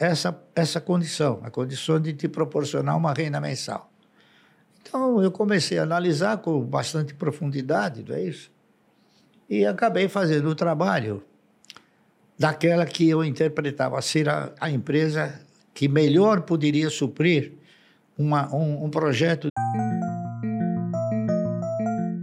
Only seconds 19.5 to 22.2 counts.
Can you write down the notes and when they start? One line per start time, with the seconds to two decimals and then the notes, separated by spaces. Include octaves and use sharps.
19.56 A#2 G5
19.74 A3 F#5
19.91 F3
20.02 F5
20.08 A#2
20.25 A#2
20.43 A3
20.60 F3
20.76 A#2
20.93 A#2 E5
21.11 A3
21.28 F3 D#5
21.45 A#2
21.62 A#2 E5
21.79 A3
21.86 F5
21.98 F3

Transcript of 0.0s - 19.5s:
essa, essa condição, a condição de te proporcionar uma renda mensal. Então eu comecei a analisar com bastante profundidade, não é isso? E acabei fazendo o trabalho daquela que eu interpretava ser a, a empresa que melhor poderia suprir uma, um, um projeto